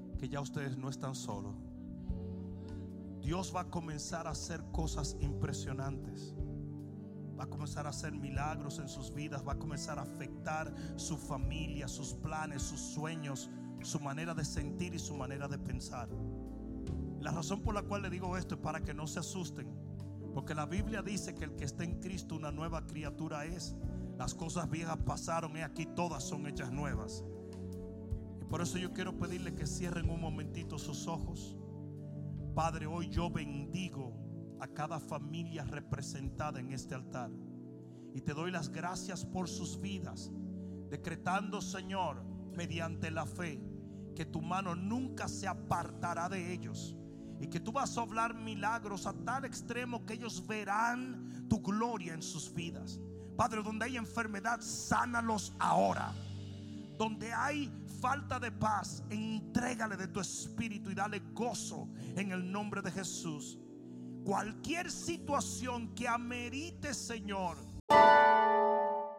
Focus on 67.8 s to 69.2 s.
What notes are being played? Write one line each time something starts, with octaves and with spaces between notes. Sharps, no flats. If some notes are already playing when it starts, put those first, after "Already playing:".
A3 G#4 D5 F#5 A5 B5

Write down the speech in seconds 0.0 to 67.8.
que ya ustedes no están solos. Dios va a comenzar a hacer cosas impresionantes. Va a comenzar a hacer milagros en sus vidas. Va a comenzar a afectar su familia, sus planes, sus sueños, su manera de sentir y su manera de pensar. La razón por la cual le digo esto es para que no se asusten. Porque la Biblia dice que el que está en Cristo una nueva criatura es. Las cosas viejas pasaron y aquí todas son hechas nuevas. Y por eso yo quiero pedirle que cierren un momentito sus ojos. Padre, hoy yo bendigo a cada familia representada en este altar. Y te doy las gracias por sus vidas. Decretando, Señor, mediante la fe, que tu mano nunca se apartará de ellos y que tú vas a hablar milagros a tal extremo que ellos verán tu gloria en sus vidas. Padre, donde hay enfermedad, sánalos ahora. Donde hay falta de paz, entrégale de tu espíritu y dale gozo en el nombre de Jesús. Cualquier situación que amerite, Señor,